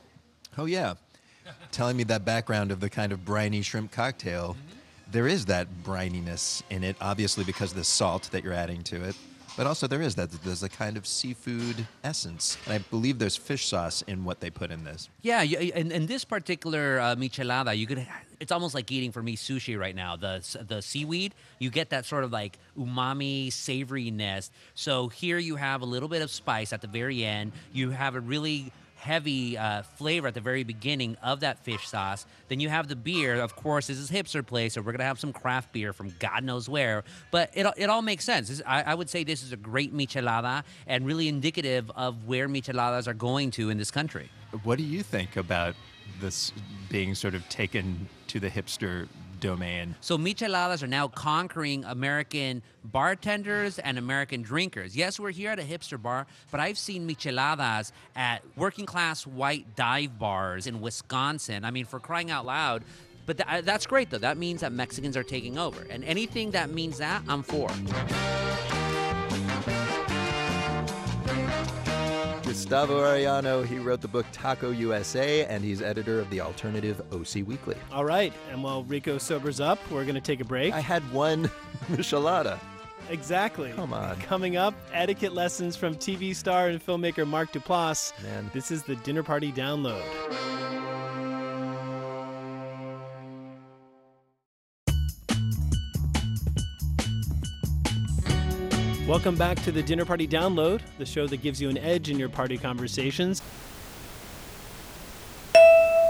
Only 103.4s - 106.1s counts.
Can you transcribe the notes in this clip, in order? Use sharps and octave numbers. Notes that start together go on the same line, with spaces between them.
E5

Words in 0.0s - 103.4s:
Oh yeah, telling me that background of the kind of briny shrimp cocktail. There is that brininess in it, obviously because of the salt that you're adding to it. But also there is that there's a kind of seafood essence, and I believe there's fish sauce in what they put in this. Yeah, in, in this particular uh, michelada, you could. It's almost like eating for me sushi right now. The the seaweed, you get that sort of like umami savoriness. So here you have a little bit of spice at the very end. You have a really heavy uh, flavor at the very beginning of that fish sauce. Then you have the beer. Of course, this is hipster place, so we're gonna have some craft beer from God knows where. But it it all makes sense. This- I, I would say this is a great michelada and really indicative of where micheladas are going to in this country. What do you think about this being sort of taken to the hipster domain? So micheladas are now conquering American bartenders and American drinkers. Yes, we're here at a hipster bar, but I've seen micheladas at working class white dive bars in Wisconsin. I mean, for crying out loud. But th- that's great, though. That means that Mexicans are taking over. And anything that means that, I'm for. Gustavo Arellano, he wrote the book Taco USA, and he's editor of the alternative OC Weekly. All right, and while Rico sobers up, we're going to take a break. I had one michelada. Exactly. Come on. Coming up, etiquette lessons from TV star and filmmaker Mark Duplass. Man. This is the Dinner Party Download. Welcome back to the Dinner Party Download, the show that gives you an edge in your party conversations.